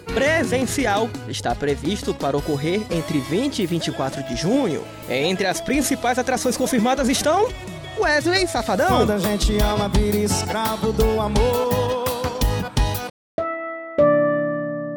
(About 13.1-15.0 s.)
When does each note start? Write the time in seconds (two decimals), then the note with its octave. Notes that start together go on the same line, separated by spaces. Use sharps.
13.38 E5
13.98 C3 E3 A#3 D4 D5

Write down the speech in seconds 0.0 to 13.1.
presencial está previsto para ocorrer entre 20 e 24 de junho. Entre as principais atrações confirmadas estão Wesley Safadão, Quando a gente ama, vira escravo do amor.